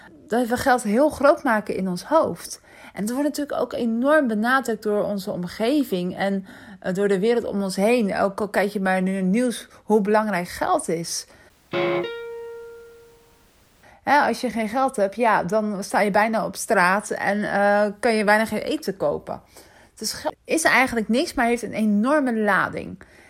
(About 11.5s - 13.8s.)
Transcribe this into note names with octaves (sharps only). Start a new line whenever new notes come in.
E3 F4 G#4 C5 C#5
A#4